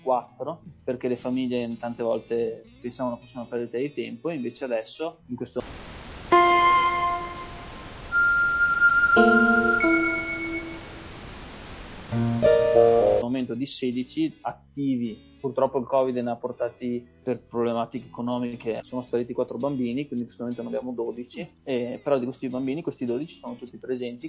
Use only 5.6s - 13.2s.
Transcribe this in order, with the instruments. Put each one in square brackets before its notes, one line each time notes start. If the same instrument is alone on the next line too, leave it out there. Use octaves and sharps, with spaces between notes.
[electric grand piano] F4 [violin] C6
[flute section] F6
[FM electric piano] A3 A#3 F4
E4 C#7
[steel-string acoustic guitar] A#2
A#4 D5 D#5
[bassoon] A#2
G#2